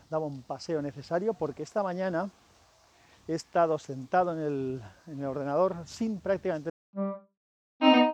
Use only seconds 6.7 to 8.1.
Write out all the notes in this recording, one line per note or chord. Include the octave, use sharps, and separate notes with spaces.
G3
C4 D#4
B3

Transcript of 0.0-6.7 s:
daba un paseo necesario, porque esta mañana he estado sentado en el, en el ordenador sin prácticamente